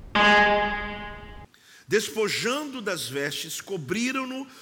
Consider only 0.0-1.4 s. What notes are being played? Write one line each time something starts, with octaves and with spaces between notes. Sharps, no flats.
G#3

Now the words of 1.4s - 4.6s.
Despojando das vestes, cobriram-no